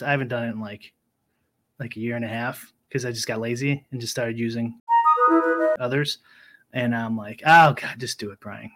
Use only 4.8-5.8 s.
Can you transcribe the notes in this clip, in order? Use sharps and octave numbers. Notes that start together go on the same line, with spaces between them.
A#5
D#6
B4
E4
B4
D#5